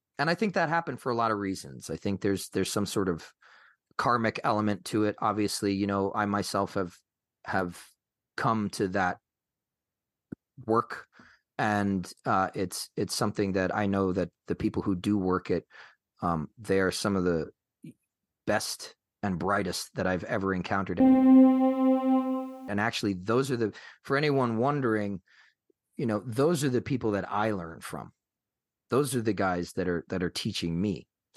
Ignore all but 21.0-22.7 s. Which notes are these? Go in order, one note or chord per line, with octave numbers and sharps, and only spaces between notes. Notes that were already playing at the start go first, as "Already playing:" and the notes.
Already playing: C4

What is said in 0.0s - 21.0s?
and I think that happened for a lot of reasons. I think there's there's some sort of karmic element to it obviously you know I myself have have come to that work and uh, it's it's something that I know that the people who do work it, um, they are some of the best and brightest that I've ever encountered.